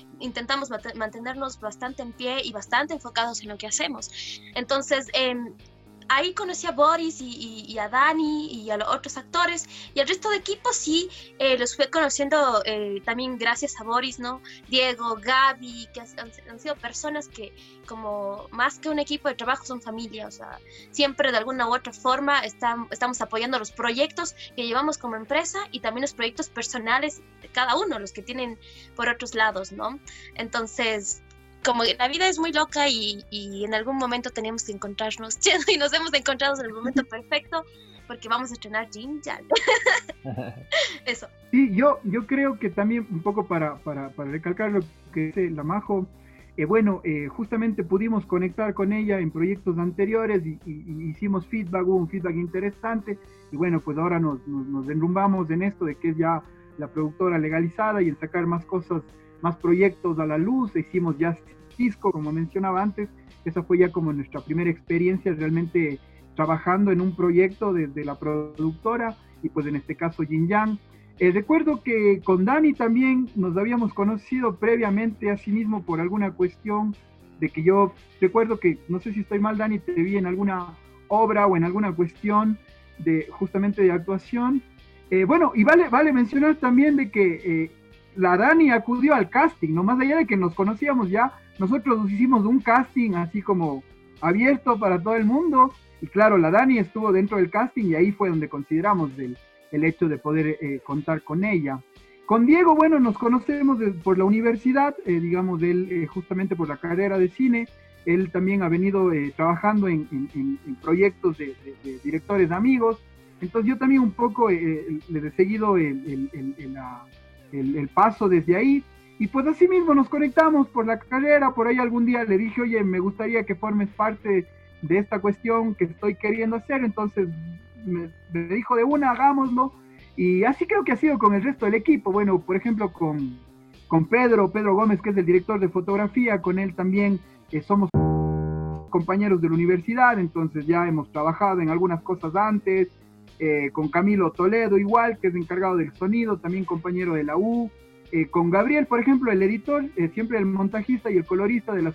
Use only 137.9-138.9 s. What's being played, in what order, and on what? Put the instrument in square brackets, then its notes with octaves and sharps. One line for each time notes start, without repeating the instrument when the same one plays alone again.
[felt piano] D#2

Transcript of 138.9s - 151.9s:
compañeros de la universidad, entonces ya hemos trabajado en algunas cosas antes, eh, con Camilo Toledo igual, que es encargado del sonido, también compañero de la U, eh, con Gabriel, por ejemplo, el editor, siempre el montajista y el colorista de las